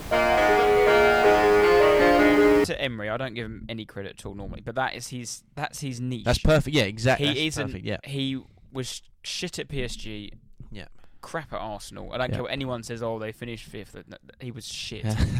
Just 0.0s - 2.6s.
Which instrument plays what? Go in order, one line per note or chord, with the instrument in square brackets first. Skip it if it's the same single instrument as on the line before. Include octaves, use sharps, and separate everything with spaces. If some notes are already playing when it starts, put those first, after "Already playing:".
[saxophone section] A#2 A#3 [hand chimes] D#5
[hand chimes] F#5
[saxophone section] G#2 G#3
[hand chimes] G#4
[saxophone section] A#3
G#2 G#3
[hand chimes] G#4
[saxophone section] B3
[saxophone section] A#2 A#3 [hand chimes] D#5
[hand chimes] F#5
[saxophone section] G#2 G#3 [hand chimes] G#4
[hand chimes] G#4
[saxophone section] F3 [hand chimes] G#4
[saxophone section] D#3 [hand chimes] D5
[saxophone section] F3 [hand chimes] D4
[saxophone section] G#2 G#3 [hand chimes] D4
[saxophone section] G#2 G#3 [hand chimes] G#4